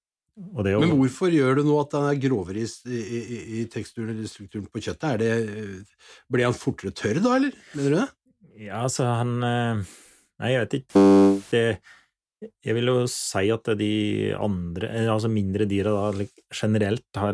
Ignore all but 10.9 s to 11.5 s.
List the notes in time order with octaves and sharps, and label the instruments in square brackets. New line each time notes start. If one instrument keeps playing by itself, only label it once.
[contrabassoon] G2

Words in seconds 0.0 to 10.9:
Jo, Men hvorfor gjør det nå at den er grovere i, i, i, teksturen eller strukturen på kjøttet? Er det, blir han fortere tørr da, eller? Mener du det? Ja, altså, han eh, Nei, jeg vet ikke.